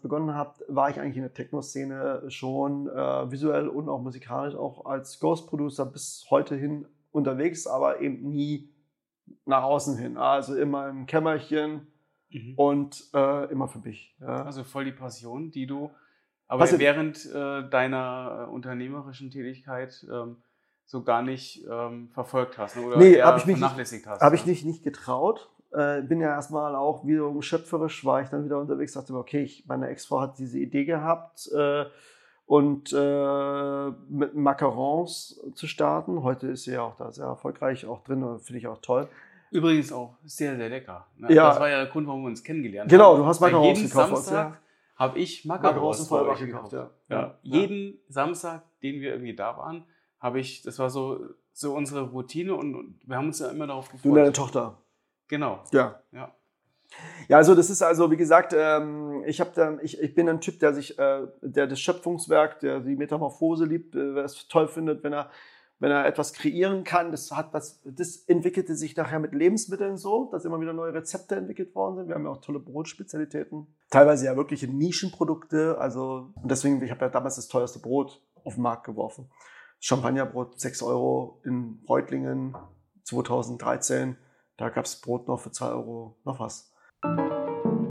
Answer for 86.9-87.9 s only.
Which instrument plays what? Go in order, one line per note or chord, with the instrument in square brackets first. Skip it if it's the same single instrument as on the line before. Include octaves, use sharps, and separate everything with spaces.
[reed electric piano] A2 E3 D4 E6
C#4 D#4 A#4 G#5 B5
D5
A#4
D#3 F#3 A3 A#3